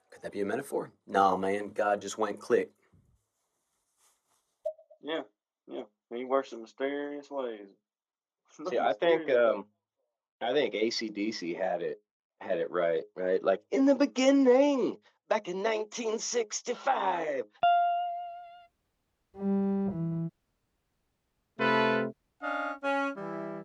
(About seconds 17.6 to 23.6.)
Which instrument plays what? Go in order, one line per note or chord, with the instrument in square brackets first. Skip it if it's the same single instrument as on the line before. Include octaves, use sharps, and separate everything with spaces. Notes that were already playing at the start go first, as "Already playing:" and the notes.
[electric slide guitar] F5
[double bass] G3
E3
[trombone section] C3 A3 [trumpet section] F4 A4 B4
[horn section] C#4 D4 D#5 F5
C#4
E3 G3 E4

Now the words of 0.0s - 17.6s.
Could that be a metaphor? No, man. God just went click. Yeah, yeah. He works in mysterious ways. See, I think um, I think ACDC had it had it right, right? Like in the beginning, back in 1965,